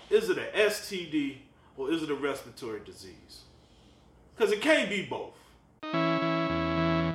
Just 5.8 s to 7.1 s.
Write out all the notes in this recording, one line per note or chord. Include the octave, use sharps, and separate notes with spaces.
D#4
E3 C#4 E4
E3
E2
E3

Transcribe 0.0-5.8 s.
Is it a STD or is it a respiratory disease? Because it can't be both.